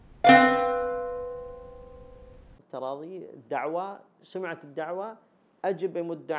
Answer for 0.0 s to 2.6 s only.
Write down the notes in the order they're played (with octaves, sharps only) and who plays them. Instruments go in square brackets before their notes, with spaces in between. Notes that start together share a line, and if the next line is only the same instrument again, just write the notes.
[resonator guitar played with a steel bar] C4 B4 F5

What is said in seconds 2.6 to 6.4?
التراضي الدعوة سمعت الدعوة أجب المدعى